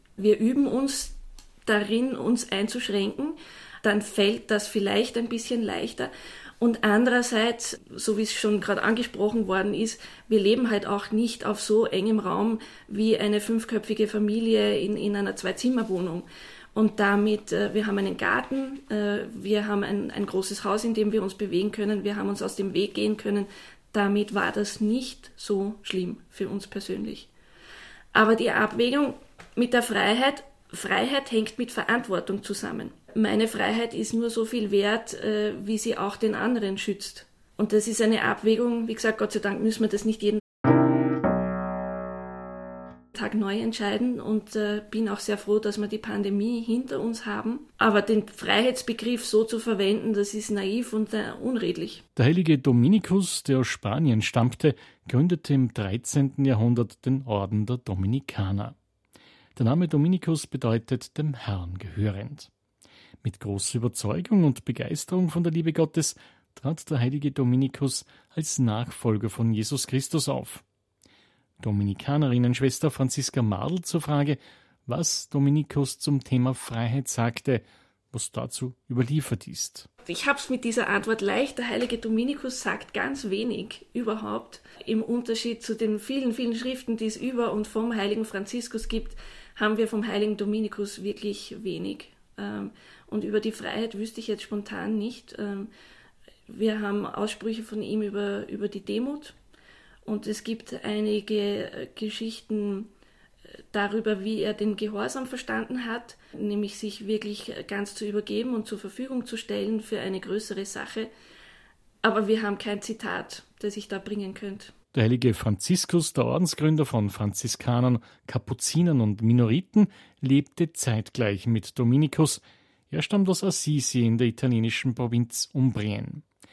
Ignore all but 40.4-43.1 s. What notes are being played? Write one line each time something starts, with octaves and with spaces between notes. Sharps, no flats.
C3 D#3 D4 E4 A#4
B1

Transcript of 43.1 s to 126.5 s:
Tag neu entscheiden und äh, bin auch sehr froh, dass wir die Pandemie hinter uns haben. Aber den Freiheitsbegriff so zu verwenden, das ist naiv und äh, unredlich. Der heilige Dominikus, der aus Spanien stammte, gründete im 13. Jahrhundert den Orden der Dominikaner. Der Name Dominikus bedeutet dem Herrn gehörend. Mit großer Überzeugung und Begeisterung von der Liebe Gottes trat der heilige Dominikus als Nachfolger von Jesus Christus auf. Dominikanerinnenschwester Franziska Madl zur Frage, was Dominikus zum Thema Freiheit sagte, was dazu überliefert ist. Ich habe es mit dieser Antwort leicht. Der heilige Dominikus sagt ganz wenig überhaupt. Im Unterschied zu den vielen, vielen Schriften, die es über und vom heiligen Franziskus gibt, haben wir vom heiligen Dominikus wirklich wenig. Und über die Freiheit wüsste ich jetzt spontan nicht. Ähm, wir haben Aussprüche von ihm über, über die Demut und es gibt einige Geschichten äh, darüber, wie er den Gehorsam verstanden hat, nämlich sich wirklich ganz zu übergeben und zur Verfügung zu stellen für eine größere Sache. Aber wir haben kein Zitat, das ich da bringen könnte. Der heilige Franziskus, der Ordensgründer von Franziskanern, Kapuzinern und Minoriten, lebte zeitgleich mit Dominikus, er stammt aus Assisi in der italienischen Provinz Umbrien.